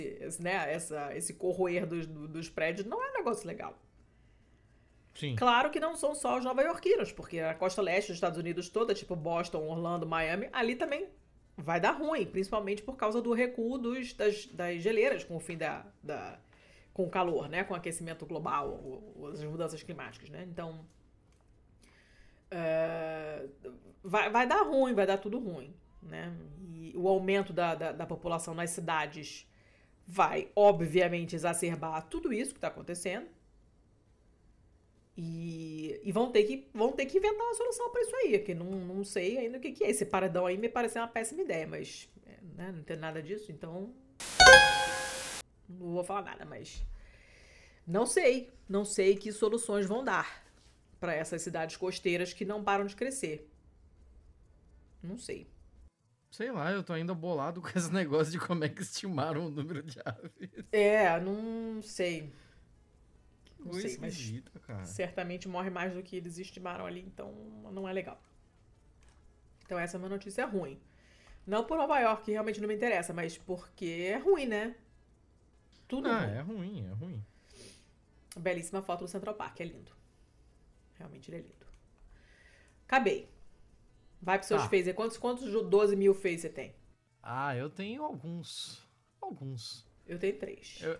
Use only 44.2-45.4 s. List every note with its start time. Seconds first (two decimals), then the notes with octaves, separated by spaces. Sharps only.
44.40 F#5
44.47 C5
44.53 G#5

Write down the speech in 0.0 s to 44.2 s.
esse, né, essa, esse corroer dos, dos prédios não é um negócio legal. Sim. Claro que não são só os nova-iorquinos, porque a costa leste dos Estados Unidos toda, tipo Boston, Orlando, Miami, ali também vai dar ruim, principalmente por causa do recuo dos, das, das geleiras com o fim da, da com o calor, né, com o aquecimento global, as mudanças climáticas, né? Então uh, vai, vai dar ruim, vai dar tudo ruim, né? E o aumento da, da, da população nas cidades vai, obviamente, exacerbar tudo isso que está acontecendo. E, e, vão, ter que, vão ter que inventar uma solução para isso aí, que não, não sei ainda o que, que é. Esse paredão aí me parece uma péssima ideia, mas é, né, não tem nada disso, então